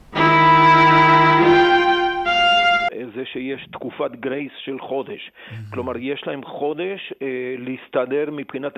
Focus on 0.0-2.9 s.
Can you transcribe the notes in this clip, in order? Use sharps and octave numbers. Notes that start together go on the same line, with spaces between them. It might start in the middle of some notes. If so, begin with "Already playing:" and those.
D#3 E4
F4 G5
F5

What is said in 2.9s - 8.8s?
אה, זה שיש תקופת grace של חודש. Mm-hmm. כלומר, יש להם חודש אה, להסתדר מבחינת